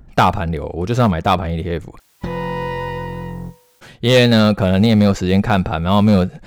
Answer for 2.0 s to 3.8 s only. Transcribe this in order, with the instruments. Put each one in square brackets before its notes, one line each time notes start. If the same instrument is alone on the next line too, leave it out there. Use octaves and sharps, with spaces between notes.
[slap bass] F1 F3 [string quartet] B4 A#5